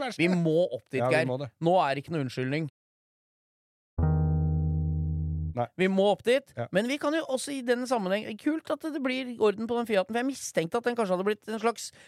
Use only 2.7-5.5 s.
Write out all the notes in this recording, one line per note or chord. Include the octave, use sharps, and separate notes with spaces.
E2 D#3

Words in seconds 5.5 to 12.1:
Nei. Vi må opp dit. Ja. Men vi kan jo også i denne sammenheng Kult at det blir orden på den Fiaten, for jeg mistenkte at den kanskje hadde blitt en slags